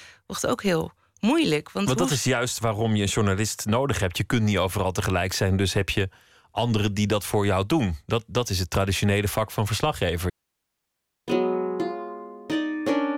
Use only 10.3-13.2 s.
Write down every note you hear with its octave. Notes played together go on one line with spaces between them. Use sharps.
F#3 G#3 B3
F4
D#4 D5 D#5
C#4 D4 A#4 D5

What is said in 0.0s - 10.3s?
wordt ook heel moeilijk. Want, Want dat hoe- is juist waarom je een journalist nodig hebt. Je kunt niet overal tegelijk zijn, dus heb je anderen die dat voor jou doen. Dat, dat is het traditionele vak van verslaggever.